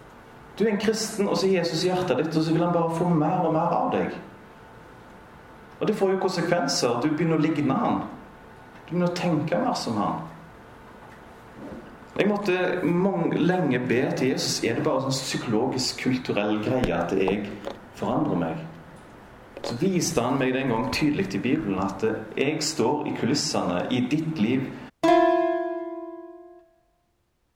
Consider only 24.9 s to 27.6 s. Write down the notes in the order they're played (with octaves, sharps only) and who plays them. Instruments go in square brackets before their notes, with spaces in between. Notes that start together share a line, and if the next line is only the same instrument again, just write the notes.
[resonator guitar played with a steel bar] E4 F4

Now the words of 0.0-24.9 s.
Du er en kristen, og så er Jesus i hjertet ditt, og så vil han bare få mer og mer av deg. Og det får jo konsekvenser. Du begynner å ligne han. Du begynner å tenke mer som han. Jeg måtte mange, lenge be til Jesus. Er det bare en sånn psykologisk, kulturell greie at jeg forandrer meg? Så viste han meg den gang tydelig i Bibelen at jeg står i kulissene i ditt liv